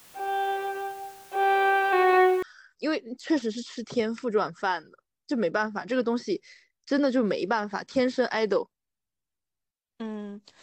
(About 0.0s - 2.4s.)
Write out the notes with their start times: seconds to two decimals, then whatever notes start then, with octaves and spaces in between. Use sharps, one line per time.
0.18 G4
1.35 G4
1.93 F#4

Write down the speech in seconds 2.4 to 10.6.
因为确实是吃天赋这碗饭的，就没办法，这个东西 真的就没办法，天生 idol。嗯，